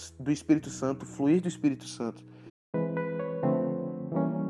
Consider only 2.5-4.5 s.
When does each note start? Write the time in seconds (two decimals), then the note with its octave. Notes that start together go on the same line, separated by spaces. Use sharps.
2.74 E3 G#3 C4 B4
2.97 B4
3.20 C#5
3.43 D3 F3 A3 C4
4.12 E3 G3 A#3 C#4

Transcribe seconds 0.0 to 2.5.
do Espírito Santo, fluir do Espírito Santo,